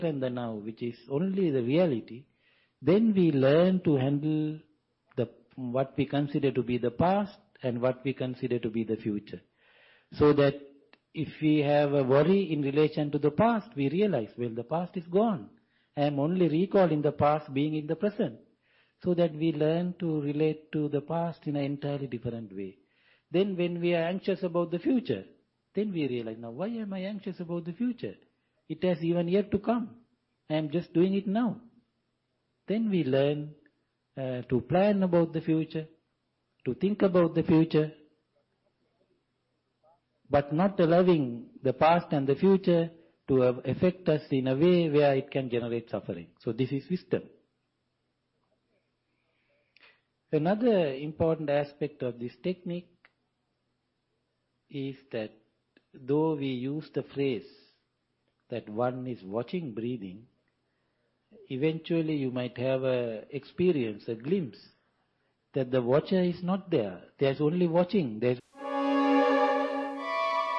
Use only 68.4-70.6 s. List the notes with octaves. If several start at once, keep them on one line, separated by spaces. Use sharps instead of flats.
C#4 G#4 B4 C#5 D5
D5 E5 B5 C#6 D6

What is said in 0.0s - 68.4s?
and the now, which is only the reality, then we learn to handle the, what we consider to be the past and what we consider to be the future. So that if we have a worry in relation to the past, we realize, well, the past is gone. I am only recalling the past being in the present. So that we learn to relate to the past in an entirely different way. Then when we are anxious about the future, then we realize, now why am I anxious about the future? It has even yet to come. I am just doing it now. Then we learn uh, to plan about the future, to think about the future, but not allowing the past and the future to affect us in a way where it can generate suffering. So this is wisdom. Another important aspect of this technique is that though we use the phrase that one is watching breathing, eventually you might have a experience, a glimpse, that the watcher is not there. There's only watching, there's